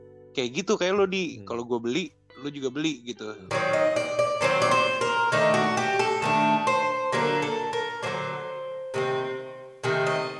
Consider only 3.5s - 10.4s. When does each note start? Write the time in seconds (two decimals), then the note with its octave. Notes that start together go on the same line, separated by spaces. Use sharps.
3.51 D#3 F#3 C4 D5
3.73 D#5
3.96 D5
4.19 D5
4.41 D#3 F#3 C4 C5
4.62 D5
4.71 C5
5.01 A#4
5.32 D#3 A3 D4 D#4
5.54 F#4
5.77 G4
5.99 A4
6.22 D#3 A3 D4
6.67 C5
7.12 D3 F#3 A#3 D4 A#4
7.42 A4
7.73 A#4
8.03 D3 F#3 A#3 D4 C5
8.94 C3 D#3 A3 C4
9.84 C3 D#3 A3 C4
10.07 D#5